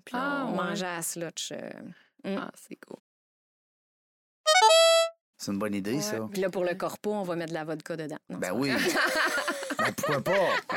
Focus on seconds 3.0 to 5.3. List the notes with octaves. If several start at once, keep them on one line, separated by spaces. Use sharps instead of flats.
D#5
F#5
A4
E5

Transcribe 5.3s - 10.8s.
C'est une bonne idée, ça. Puis là, pour le corpo, on va mettre de la vodka dedans. Non, Ben oui. ben, pourquoi pas?